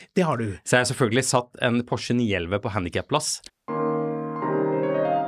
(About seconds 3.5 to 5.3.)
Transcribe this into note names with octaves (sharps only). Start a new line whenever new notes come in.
D#3 A#3 C#4 C6
C6
C3 D#3 G3 C#4 A#5
C5
C#5
D#5
F5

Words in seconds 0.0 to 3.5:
Det har du. Så jeg har selvfølgelig satt en Porsche 911 på handikapplass